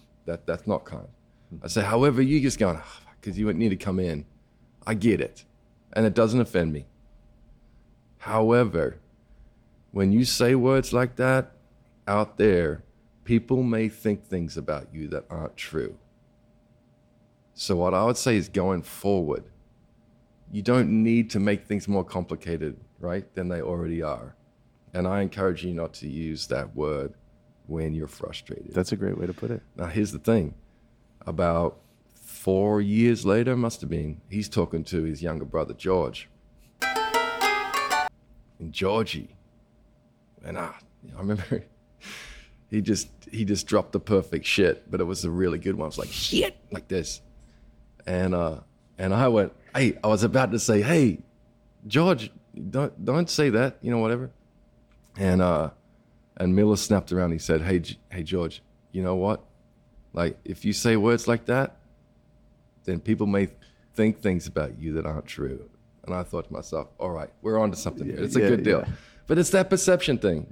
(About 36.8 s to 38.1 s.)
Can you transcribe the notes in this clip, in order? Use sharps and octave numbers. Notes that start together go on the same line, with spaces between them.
E5 G5
A4
A#4 E5
G4 G#4 D#6
C#5 D5
D5 F#5 A5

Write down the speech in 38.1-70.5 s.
And Georgie, and I, I remember he just he just dropped the perfect shit, but it was a really good one. It was like shit, like this, and uh, and I went, hey, I was about to say, hey, George, don't don't say that, you know, whatever, and uh, and Miller snapped around. He said, hey, hey, George, you know what? Like, if you say words like that, then people may think things about you that aren't true. And I thought to myself, all right, we're on to something here. It's a yeah, good deal. Yeah. But it's that perception thing.